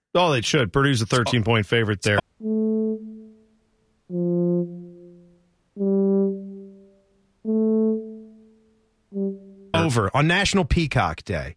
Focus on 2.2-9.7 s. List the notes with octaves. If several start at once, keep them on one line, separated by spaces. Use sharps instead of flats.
A3
F3
G3
A3
G3